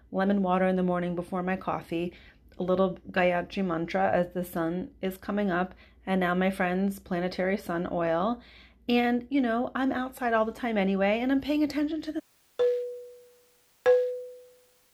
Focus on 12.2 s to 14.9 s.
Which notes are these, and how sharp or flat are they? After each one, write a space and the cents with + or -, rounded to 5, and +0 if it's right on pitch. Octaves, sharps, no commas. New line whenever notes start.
B4 -15
B4 +15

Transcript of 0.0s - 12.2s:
lemon water in the morning before my coffee, a little Gayatri mantra as the sun is coming up, and now my friend's planetary sun oil and, you know, I'm outside all the time anyway, and I'm paying attention to the